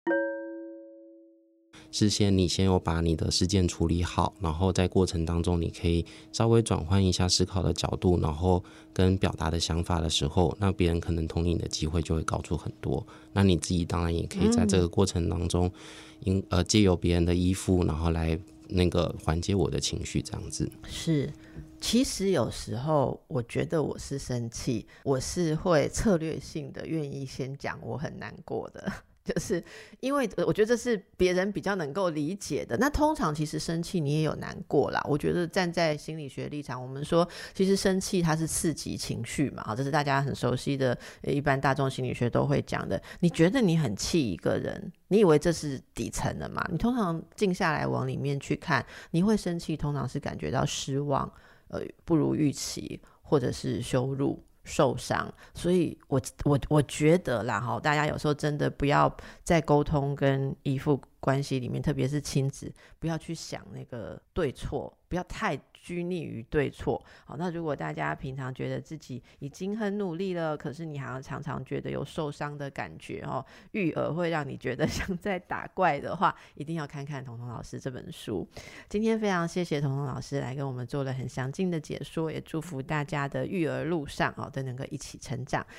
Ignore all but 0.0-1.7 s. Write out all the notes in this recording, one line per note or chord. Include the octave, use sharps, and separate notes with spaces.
E4 C#5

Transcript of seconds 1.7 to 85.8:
是先你先有把你的事件处理好，然后在过程当中，你可以稍微转换一下思考的角度，然后跟表达的想法的时候，那别人可能同理你的机会就会高出很多。那你自己当然也可以在这个过程当中，因呃借由别人的衣服，然后来那个缓解我的情绪，这样子是。其实有时候，我觉得我是生气，我是会策略性的愿意先讲我很难过的，就是因为我觉得这是别人比较能够理解的。那通常其实生气你也有难过啦。我觉得站在心理学立场，我们说其实生气它是刺激情绪嘛，好，这是大家很熟悉的，一般大众心理学都会讲的。你觉得你很气一个人，你以为这是底层的嘛？你通常静下来往里面去看，你会生气，通常是感觉到失望。呃，不如预期，或者是羞辱、受伤，所以我我我觉得啦，哈，大家有时候真的不要在沟通跟依附关系里面，特别是亲子，不要去想那个对错。不要太拘泥于对错，好。那如果大家平常觉得自己已经很努力了，可是你好像常常觉得有受伤的感觉哦，育儿会让你觉得像在打怪的话， 一定要看看彤彤老师这本书。今天非常谢谢彤彤老师来跟我们做了很详尽的解说，也祝福大家的育儿路上哦都能够一起成长。